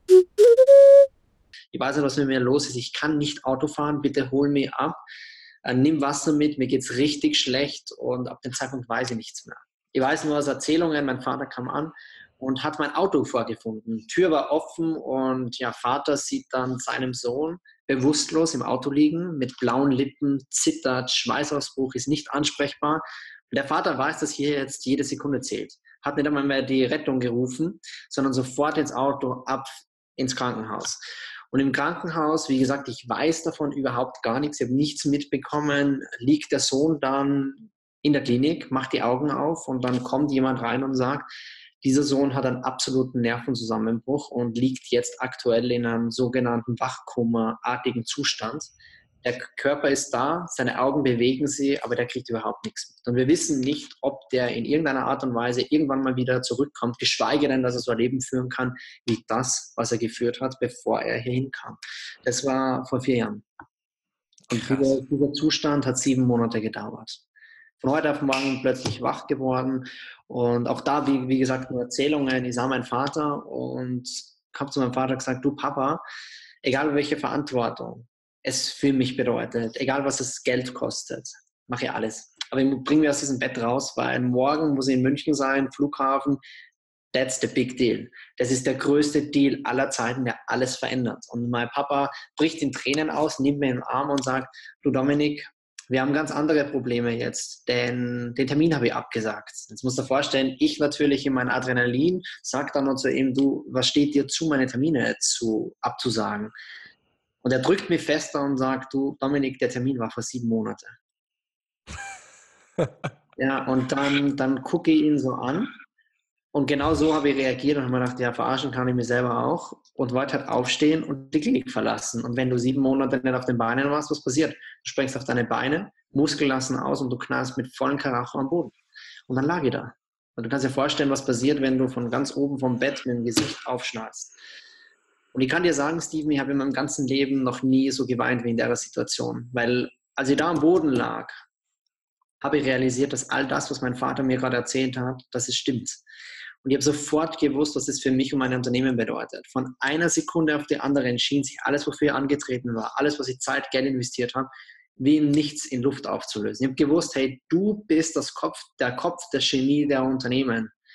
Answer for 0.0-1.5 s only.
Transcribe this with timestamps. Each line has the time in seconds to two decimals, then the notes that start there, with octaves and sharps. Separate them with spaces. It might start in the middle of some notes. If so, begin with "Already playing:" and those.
0.10 F#4
0.39 G#4
0.44 B4
0.48 A#4
0.57 C5
0.67 C#5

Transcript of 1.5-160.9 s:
ich weiß nicht, was mit mir los ist, ich kann nicht Auto fahren, bitte hol mich ab, äh, nimm Wasser mit, mir geht es richtig schlecht und ab dem Zeitpunkt weiß ich nichts mehr. Ich weiß nur aus Erzählungen, mein Vater kam an und hat mein Auto vorgefunden. Tür war offen und ja, Vater sieht dann seinem Sohn bewusstlos im Auto liegen, mit blauen Lippen, zittert, Schweißausbruch, ist nicht ansprechbar der Vater weiß, dass hier jetzt jede Sekunde zählt. Hat nicht einmal mehr die Rettung gerufen, sondern sofort ins Auto ab ins Krankenhaus. Und im Krankenhaus, wie gesagt, ich weiß davon überhaupt gar nichts, ich habe nichts mitbekommen, liegt der Sohn dann in der Klinik, macht die Augen auf und dann kommt jemand rein und sagt, Dieser Sohn hat einen absoluten Nervenzusammenbruch und liegt jetzt aktuell in einem sogenannten Wachkoma-artigen Zustand. Der Körper ist da, seine Augen bewegen sie, aber der kriegt überhaupt nichts mit. Und wir wissen nicht, ob der in irgendeiner Art und Weise irgendwann mal wieder zurückkommt, geschweige denn, dass er so ein Leben führen kann, wie das, was er geführt hat, bevor er hierhin kam. Das war vor vier Jahren. Und dieser, dieser Zustand hat sieben Monate gedauert von heute auf morgen plötzlich wach geworden. Und auch da, wie, wie gesagt, nur Erzählungen. Ich sah meinen Vater und habe zu meinem Vater gesagt, du Papa, egal welche Verantwortung es für mich bedeutet, egal was das Geld kostet, mache ich alles. Aber ich bringe mich aus diesem Bett raus, weil morgen muss ich in München sein, Flughafen. That's the big deal. Das ist der größte Deal aller Zeiten, der alles verändert. Und mein Papa bricht in Tränen aus, nimmt mir den Arm und sagt, du Dominik, wir haben ganz andere Probleme jetzt, denn den Termin habe ich abgesagt. Jetzt musst du dir vorstellen, ich natürlich in meinem Adrenalin sage dann noch zu ihm, du, was steht dir zu, meine Termine zu, abzusagen? Und er drückt mich fester und sagt, du, Dominik, der Termin war vor sieben Monaten. ja, und dann, dann gucke ich ihn so an und genau so habe ich reagiert und habe mir gedacht, ja, verarschen kann ich mir selber auch. Und wollte halt aufstehen und die Klinik verlassen. Und wenn du sieben Monate nicht auf den Beinen warst, was passiert? Du sprengst auf deine Beine, Muskeln lassen aus und du knallst mit vollen Karacho am Boden. Und dann lag ich da. Und du kannst dir vorstellen, was passiert, wenn du von ganz oben vom Bett mit dem Gesicht aufschnallst. Und ich kann dir sagen, Steven, ich habe in meinem ganzen Leben noch nie so geweint wie in der Situation. Weil als ich da am Boden lag, habe ich realisiert, dass all das, was mein Vater mir gerade erzählt hat, dass es stimmt. Und ich habe sofort gewusst, was das für mich und mein Unternehmen bedeutet. Von einer Sekunde auf die andere entschieden sich alles, wofür ich angetreten war, alles, was ich Zeit, Geld investiert habe, wie im Nichts in Luft aufzulösen. Ich habe gewusst, hey, du bist das Kopf, der Kopf der Chemie der Unternehmen.